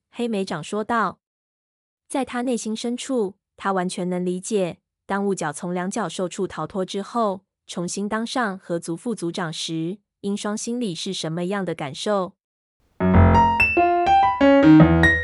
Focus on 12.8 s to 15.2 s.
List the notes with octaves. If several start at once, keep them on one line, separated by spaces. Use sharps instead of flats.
F#2
F1
A#5
E7
F4
G5
B5
C#4
D#3
E2
A#6